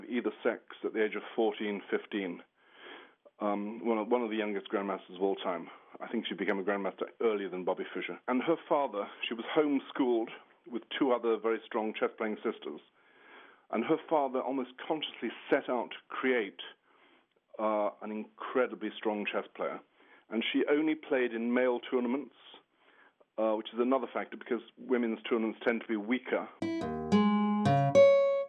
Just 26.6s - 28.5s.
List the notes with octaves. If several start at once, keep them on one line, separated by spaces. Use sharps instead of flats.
E4
D#2
G#3
C#3
C#5